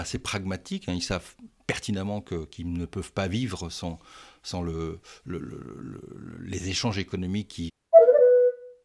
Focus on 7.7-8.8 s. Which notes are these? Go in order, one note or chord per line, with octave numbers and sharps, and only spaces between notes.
E5
A#4
B4
D5
B4